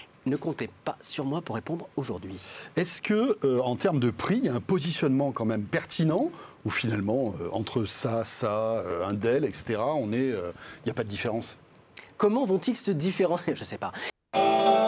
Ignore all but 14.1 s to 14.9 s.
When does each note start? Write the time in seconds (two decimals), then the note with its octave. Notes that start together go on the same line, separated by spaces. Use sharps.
14.34 A2 E3 G3
14.59 G3
14.66 A3